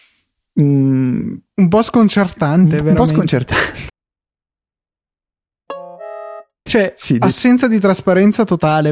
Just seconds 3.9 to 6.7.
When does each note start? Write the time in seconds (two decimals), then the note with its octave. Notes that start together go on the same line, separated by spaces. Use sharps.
5.70 F3 C#5
5.99 G#4 D#5 E5